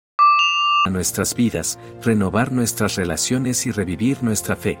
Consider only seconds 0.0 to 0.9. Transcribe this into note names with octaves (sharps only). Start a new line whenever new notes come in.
D6
F7